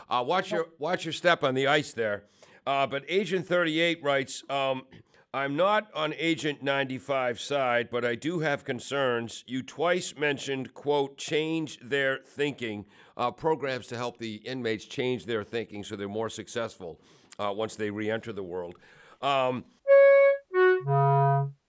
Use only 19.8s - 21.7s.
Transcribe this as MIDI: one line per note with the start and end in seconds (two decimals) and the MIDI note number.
19.88 20.29 73
20.53 20.73 66
20.82 21.44 49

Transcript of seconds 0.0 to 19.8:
Uh, watch your watch your step on the ice there. Uh, but Agent 38 writes, um, "I'm not on Agent 95 side, but I do have concerns. You twice mentioned quote change their thinking uh, programs to help the inmates change their thinking so they're more successful uh, once they re-enter the world. Um,